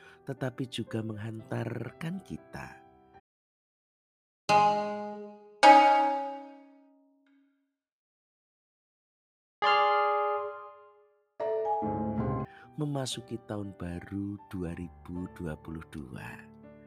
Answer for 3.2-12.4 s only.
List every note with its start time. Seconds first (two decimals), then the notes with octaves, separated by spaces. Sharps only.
4.49 G#3
5.63 C#4 D#4
9.62 G#4 D5 C6 F6
11.40 A4 D5 E5 A#5
11.65 G#5
11.82 A1 D2 G#2
12.18 C#2 C3 C6